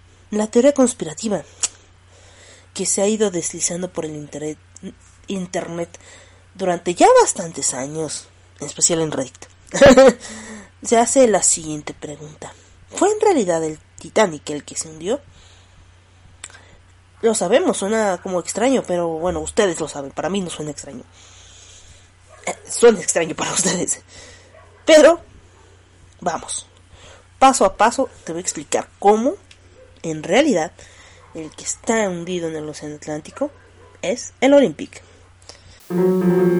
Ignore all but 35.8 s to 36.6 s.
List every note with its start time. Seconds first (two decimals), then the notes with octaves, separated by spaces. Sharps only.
35.90 F3
35.97 F#3
36.21 F3
36.30 F#3
36.38 F3